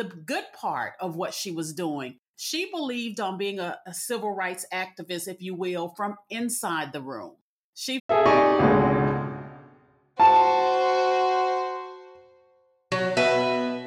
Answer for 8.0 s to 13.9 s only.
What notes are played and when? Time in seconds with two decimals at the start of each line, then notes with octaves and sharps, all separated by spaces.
8.09 G#4 A4 E5
8.25 D#4 G4 D5 D#5 G#5 C#6
8.58 G#1 C#2 B2 D3 G#3
10.20 F#4 C5 A5
12.92 F#3
13.17 B2 B4 E5